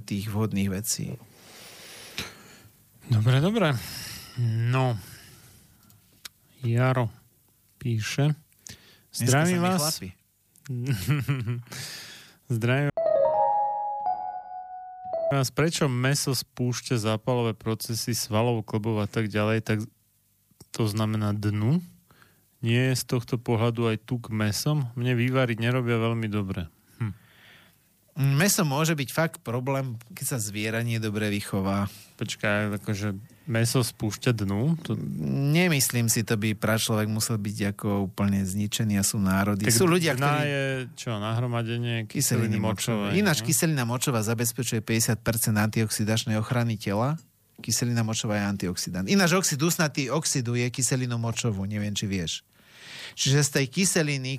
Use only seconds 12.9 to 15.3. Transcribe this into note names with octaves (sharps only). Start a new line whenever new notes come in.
E5
D#5
C#5
A#5
G#5
F#5
E5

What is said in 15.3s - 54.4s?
vás. Prečo meso spúšťa zápalové procesy svalov, klbov a tak ďalej, tak to znamená dnu? Nie je z tohto pohľadu aj tuk mesom? Mne vývariť nerobia veľmi dobre. Meso môže byť fakt problém, keď sa zviera nie dobre vychová. Počkaj, akože meso spúšťa dnu? To, Nemyslím si, to by pračlovek musel byť ako úplne zničený a sú národy. sú ľudia, ktorí... je čo, nahromadenie Kyseliny kyseliny močovej. Ináč no? kyselina močová zabezpečuje 50% antioxidačnej ochrany tela. Kyselina močová je antioxidant. Ináč oxid usnatý oxiduje kyselinu močovú, neviem, či vieš. Čiže z tej kyseliny,